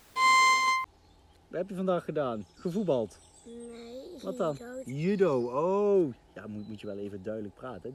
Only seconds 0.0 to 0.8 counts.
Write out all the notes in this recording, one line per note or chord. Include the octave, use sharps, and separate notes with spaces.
C6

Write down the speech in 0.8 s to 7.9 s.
Wat heb je vandaag gedaan? Gevoetbald? nee, Wat dan? Judo. Oh. Ja, moet, moet je wel even duidelijk praten.